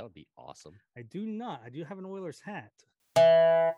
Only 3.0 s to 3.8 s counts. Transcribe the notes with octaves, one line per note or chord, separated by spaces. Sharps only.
E3